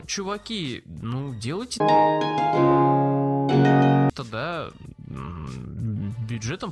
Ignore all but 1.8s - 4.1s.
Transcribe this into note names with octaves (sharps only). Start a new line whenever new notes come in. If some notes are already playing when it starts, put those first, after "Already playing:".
Already playing: D#3 G#3 G#5
A#5
G#5
F5
C#3 F3 G#3
C#3 F#3 A#3 F#5
D#5
D#5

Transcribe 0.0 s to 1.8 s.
чуваки, ну, делайте